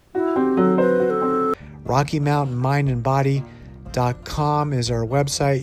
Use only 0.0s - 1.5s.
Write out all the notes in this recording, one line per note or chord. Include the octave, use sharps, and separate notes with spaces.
E4 F#4
C4 G4
F#3 A4
B4 C5
F#4
A4
C4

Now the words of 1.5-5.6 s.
Rocky Mountain Mind and is our website.